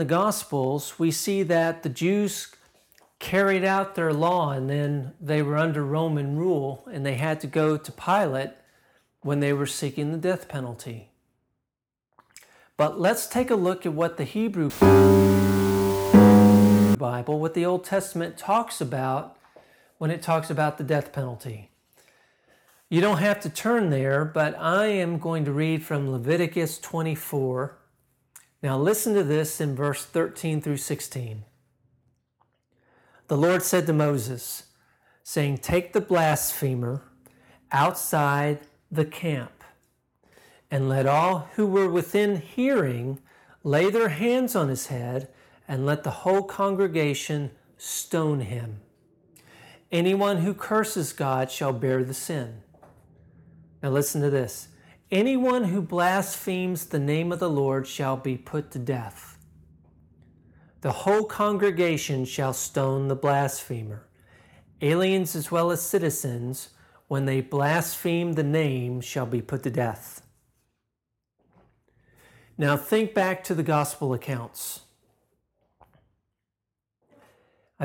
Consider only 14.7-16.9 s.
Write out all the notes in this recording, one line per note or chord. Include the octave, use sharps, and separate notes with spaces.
G2 G3 C#4 G#4
G#2 G3 C#4 G#4 B4